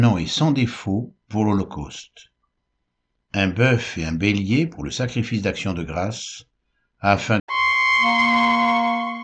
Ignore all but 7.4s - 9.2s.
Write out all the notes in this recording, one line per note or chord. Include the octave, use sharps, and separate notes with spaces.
C6 C#6
A#3